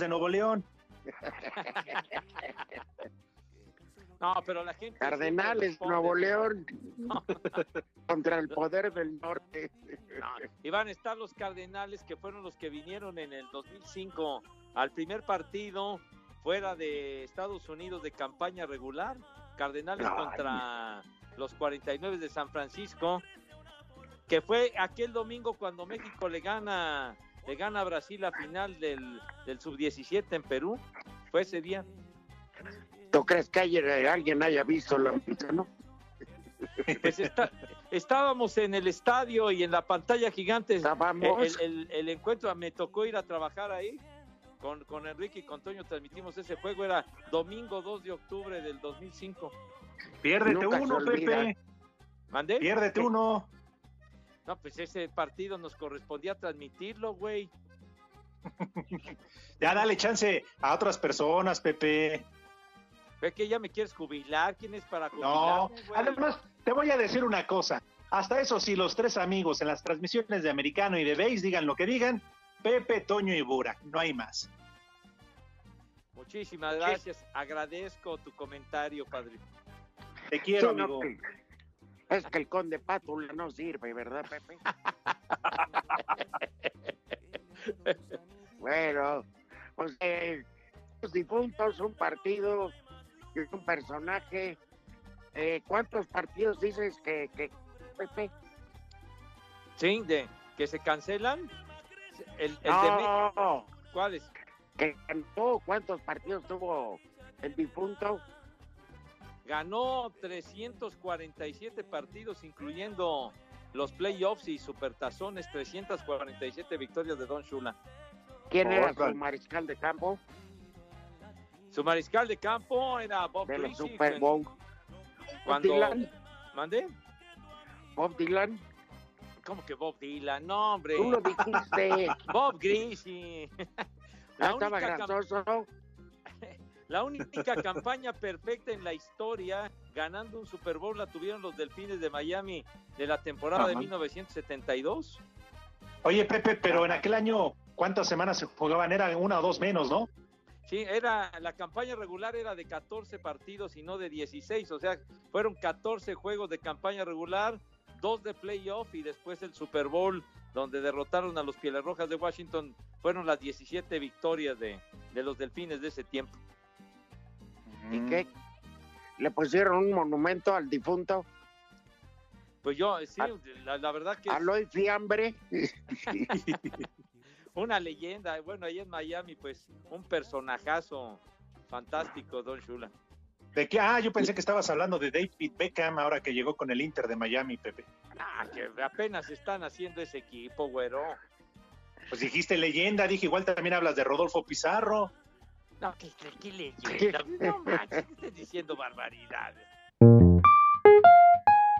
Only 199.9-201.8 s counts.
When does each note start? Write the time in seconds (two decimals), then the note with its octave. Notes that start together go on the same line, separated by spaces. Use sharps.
200.01 A#2
200.21 F2
200.44 D6
200.85 G#4
201.04 F5
201.47 G#5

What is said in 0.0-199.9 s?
de Nuevo León. No, pero la gente. Cardenales. Nuevo León, contra el poder del norte. No, iban a estar los Cardenales que fueron los que vinieron en el 2005 al primer partido fuera de Estados Unidos de campaña regular. Cardenales Ay. contra los 49 de San Francisco, que fue aquel domingo cuando México le gana le gana a Brasil la final del, del sub-17 en Perú. Fue ese día. ¿Tú crees que ayer alguien haya visto la no? Pues está- estábamos en el estadio y en la pantalla gigante. Estábamos. El, el- el encuentro me tocó ir a trabajar ahí. Con, con Enrique y con Toño transmitimos ese juego. Era domingo 2 de octubre del 2005. Piérdete Nunca uno. Pepe. ¿Mandé? Piérdete uno. No, pues ese partido nos correspondía transmitirlo, güey. Ya dale chance a otras personas, Pepe. ¿Ve que ya me quieres jubilar? ¿Quién es para No, jubilarme, güey? además te voy a decir una cosa. Hasta eso, si los tres amigos en las transmisiones de americano y de base digan lo que digan, Pepe, Toño y Burak, no hay más. Muchísimas gracias. Agradezco tu comentario, padre. Te quiero, no, amigo. Es que el conde Pátula no sirve, ¿verdad, Pepe? bueno, pues eh, los difuntos, un partido y un personaje. Eh, ¿Cuántos partidos dices que, que Pepe? Sí, de que se cancelan. El, el No, ¿Cuáles? que ¿cuántos partidos tuvo el difunto? Ganó 347 partidos, incluyendo los playoffs y supertazones, 347 victorias de Don Shula. ¿Quién era su mariscal de campo Su mariscal de campo era Bob de Super Bowl? Bob Cuando Dylan, mandé, Bob Dylan, ¿cómo que Bob Dylan? No, hombre, tú lo dijiste. Bob Greasy. Ah, La estaba única, grasoso. La única campaña perfecta en la historia, ganando un Super Bowl, la tuvieron los Delfines de Miami de la temporada de Ajá. 1972. Oye, Pepe, pero en aquel año, ¿cuántas semanas se jugaban? Era una o dos menos, ¿no? Sí, era la campaña regular era de 14 partidos y no de 16, o sea, fueron 14 juegos de campaña regular, dos de playoff y después el Super Bowl donde derrotaron a los Pieles Rojas de Washington, fueron las 17 victorias de, de los Delfines de ese tiempo. ¿Y qué? ¿Le pusieron un monumento al difunto? Pues yo, sí, A- la, la verdad que Aloy Fiambre. una leyenda, bueno, ahí en Miami, pues un personajazo fantástico, Don Shula. ¿De qué? Ah, yo pensé que estabas hablando de David Beckham ahora que llegó con el Inter de Miami, Pepe. Ah, que apenas están haciendo ese equipo, güero. Pues dijiste leyenda, dije, igual también hablas de Rodolfo Pizarro. No, ¿qué, qué, qué leyenda? No manches, ¿qué estás diciendo barbaridades?